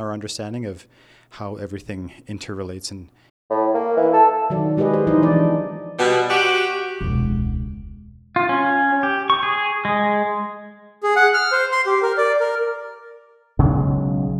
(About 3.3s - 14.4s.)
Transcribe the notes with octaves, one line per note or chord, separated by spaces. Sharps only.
A2
A#3
E3
A4
D#3 F#3 F#4 D5
G#3 G4 G#4 B4 D#5
C5
F3 D#4 E4 D#5
E3 B3 D4 D5
B2 G3
F#4 G4
E1 C#2
F4
C#4
G4
C#6
G#4
G#3
G#4
F#5
F6
C5
C6
G4
A#4
D5
A#4
B1 C#3 F#3 G#3